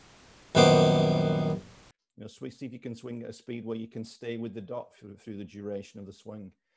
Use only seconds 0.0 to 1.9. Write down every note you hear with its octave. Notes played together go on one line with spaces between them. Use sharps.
A#1 F#2 D#3 B3 C5 D6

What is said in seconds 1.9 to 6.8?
You know, see if you can swing at a speed where you can stay with the dot through, the duration of the swing.